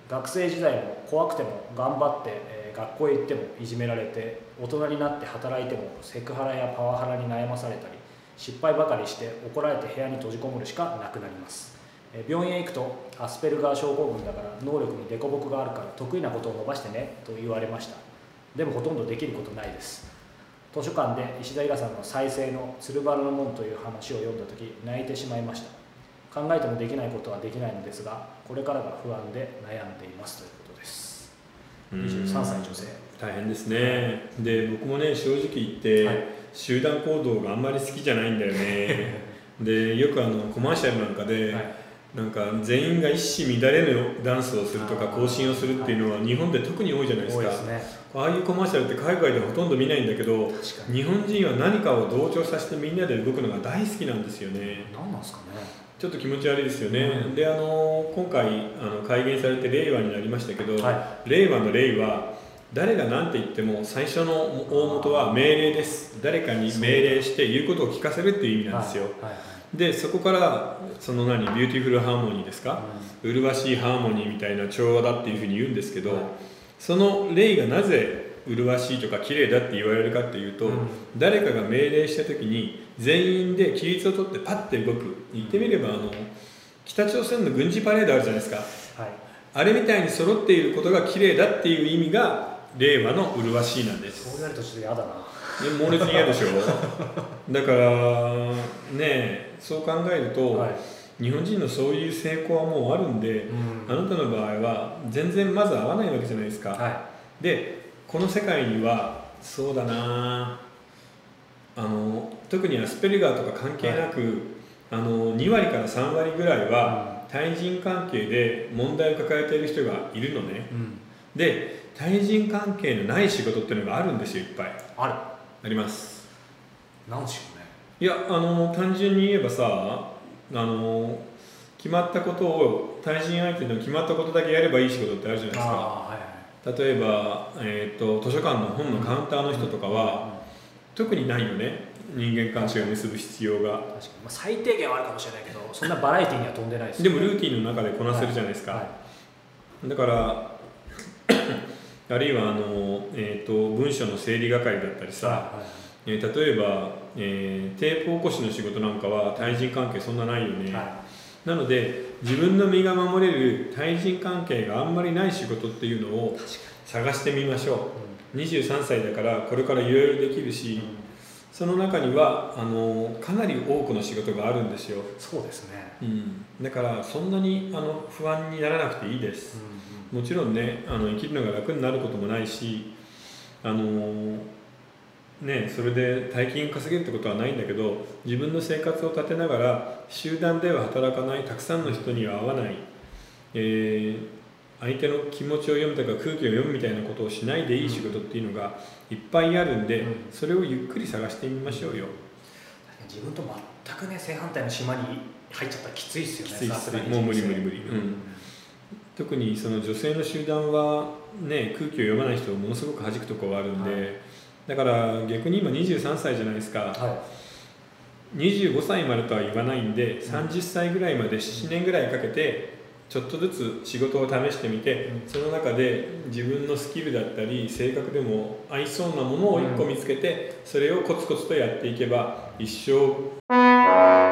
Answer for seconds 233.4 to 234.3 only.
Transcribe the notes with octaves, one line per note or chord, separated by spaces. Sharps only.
B3
F#2